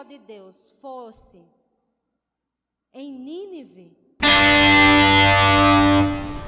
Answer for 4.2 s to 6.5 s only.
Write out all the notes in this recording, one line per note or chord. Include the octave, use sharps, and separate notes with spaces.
G2 D4